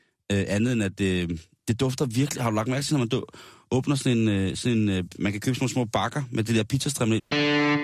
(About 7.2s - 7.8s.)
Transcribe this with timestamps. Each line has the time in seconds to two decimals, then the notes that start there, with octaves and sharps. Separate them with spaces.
7.32 D3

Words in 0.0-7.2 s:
Øh, andet end, at det, det dufter virkelig... Har du lagt mærke til, når man du, åbner sådan en... øh, Sådan en øh, man kan købe sådan nogle små bakker med det der pizzastrimle,